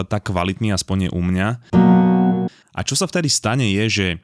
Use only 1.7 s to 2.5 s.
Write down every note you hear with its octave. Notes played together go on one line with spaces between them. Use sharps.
B2 F#3 A#3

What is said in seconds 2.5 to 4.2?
A čo sa vtedy stane je, že